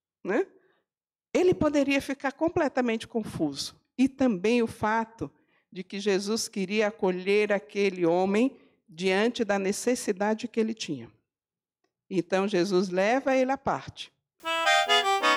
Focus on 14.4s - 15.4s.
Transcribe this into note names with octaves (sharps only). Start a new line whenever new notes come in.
E4
D#5 F5 G5
B3 G#4 F5
G4
B3 C#4 D#4